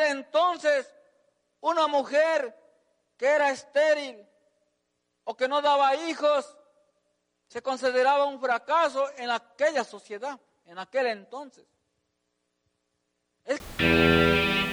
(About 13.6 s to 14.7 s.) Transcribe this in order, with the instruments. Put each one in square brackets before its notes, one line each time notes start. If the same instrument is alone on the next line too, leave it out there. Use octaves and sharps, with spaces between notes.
[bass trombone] E2 [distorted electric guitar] G3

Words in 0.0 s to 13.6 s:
entonces una mujer que era estéril o que no daba hijos, se consideraba un fracaso en aquella sociedad, en aquel entonces. Es